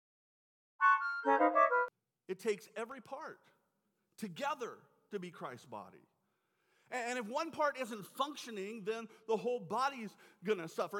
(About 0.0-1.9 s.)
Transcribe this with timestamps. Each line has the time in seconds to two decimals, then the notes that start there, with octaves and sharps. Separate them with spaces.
0.79 A5 C6 C#6 F#6
1.00 F6
1.23 C#4 A4 A#5 G6
1.38 D#4 B4 C5 F5
1.52 C#5 D#5 E5 D6
1.70 B4 F6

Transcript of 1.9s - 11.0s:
It takes every part together to be Christ's body. And if one part isn't functioning, then the whole body's gonna suffer.